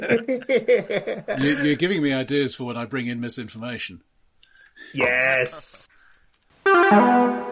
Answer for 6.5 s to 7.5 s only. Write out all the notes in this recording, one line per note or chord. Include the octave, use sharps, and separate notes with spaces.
G4
F4
G4
G#3
B3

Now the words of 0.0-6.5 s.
You, you're giving me ideas for when I bring in Miss Information. yes.